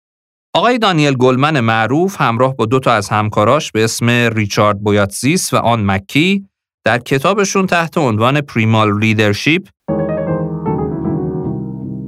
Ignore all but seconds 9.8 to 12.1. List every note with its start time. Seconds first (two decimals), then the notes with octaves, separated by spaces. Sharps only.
9.88 E2 D#3 G#3 C#5
9.99 C#5
10.09 D#5
10.17 C#5
10.27 E2 D#3 G#3 C5
10.66 E1 D#2 C#3 F#3 A4
10.78 G#4
10.91 E4
11.04 E1 D#2 C#3 F#3 E4
11.17 F#4
11.31 F#4
11.43 C2 C3 D#3
11.82 C2 C3 D#3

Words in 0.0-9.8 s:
آقای دانیل گلمن معروف همراه با دو تا از همکاراش به اسم ریچارد بویاتزیس و آن مکی در کتابشون تحت عنوان Primal Leadership